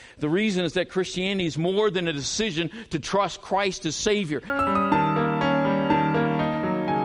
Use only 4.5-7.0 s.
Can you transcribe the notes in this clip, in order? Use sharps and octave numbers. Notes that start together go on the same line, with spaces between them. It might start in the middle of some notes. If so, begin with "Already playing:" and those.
Already playing: C#4 F6
E6
G3
D#6
D#3 A5
A#3
C#4
G3
D#3 A5
A#3
D#4
F#3
C#3 G#5